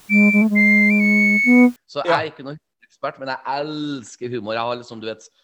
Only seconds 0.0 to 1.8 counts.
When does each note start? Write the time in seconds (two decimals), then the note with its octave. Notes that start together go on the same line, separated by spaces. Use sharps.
0.10 G#3 D7
0.33 G#3
0.41 A3
0.50 G#3
0.55 C7
0.90 D7
1.00 C#7
1.45 B3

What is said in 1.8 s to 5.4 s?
Så jeg er ikke noen ekspert, men jeg elsker humor. Jeg har liksom, du vet,